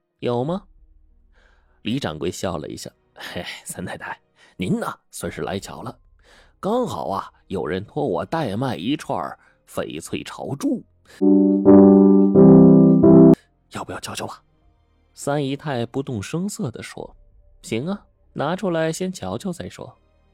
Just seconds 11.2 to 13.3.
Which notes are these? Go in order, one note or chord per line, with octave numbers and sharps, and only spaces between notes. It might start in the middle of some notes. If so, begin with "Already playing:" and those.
Already playing: G3 D4 F#4
G3 D4 F#4
E3 G3 C4 E4 G4
E3 G3 C4 E4 G4